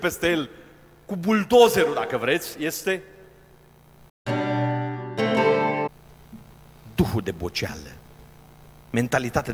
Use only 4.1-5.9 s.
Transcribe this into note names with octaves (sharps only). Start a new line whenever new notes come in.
B2 G3 D4
D3 A3 C4
D3 G3 G4 A4 C5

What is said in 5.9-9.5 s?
duhul de boceală, mentalitatea